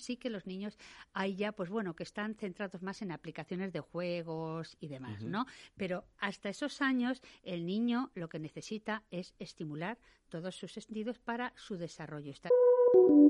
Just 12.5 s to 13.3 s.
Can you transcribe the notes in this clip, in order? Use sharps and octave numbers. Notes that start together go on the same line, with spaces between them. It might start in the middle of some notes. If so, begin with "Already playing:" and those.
Already playing: B4
F#4
D4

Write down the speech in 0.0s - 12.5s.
sí que los niños hay ya, pues bueno, que están centrados más en aplicaciones de juegos y demás. ¿no? Pero hasta esos años, el niño lo que necesita es estimular todos sus sentidos para su desarrollo. Está